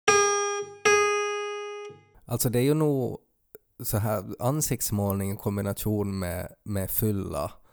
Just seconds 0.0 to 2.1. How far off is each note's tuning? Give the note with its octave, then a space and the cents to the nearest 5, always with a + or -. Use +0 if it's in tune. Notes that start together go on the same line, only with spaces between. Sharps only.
G#4 -35
G#4 -10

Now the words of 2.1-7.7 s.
Alltså det är ju nog så här ansiktsmålning i kombination med, med fylla